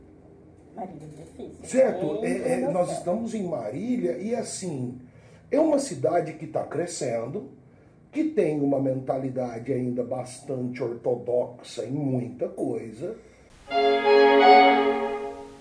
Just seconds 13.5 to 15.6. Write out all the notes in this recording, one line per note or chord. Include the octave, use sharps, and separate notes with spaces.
A#3 C#4 G#4 F5
G#5
F#5